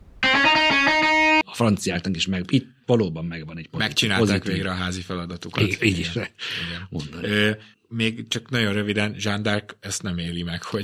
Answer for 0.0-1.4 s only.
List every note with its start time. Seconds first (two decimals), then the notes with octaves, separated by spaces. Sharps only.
0.24 C4
0.35 C#4
0.45 D#4
0.56 D#4
0.71 C#4
0.88 D#4
1.03 D#4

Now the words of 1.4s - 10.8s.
a franciáknak is meg, itt valóban megvan egy pozitív. Megcsinálták pozitív. végre a házi feladatukat. Így, így is. Igen még csak nagyon röviden, Jean d'Arc ezt nem éli meg, hogy,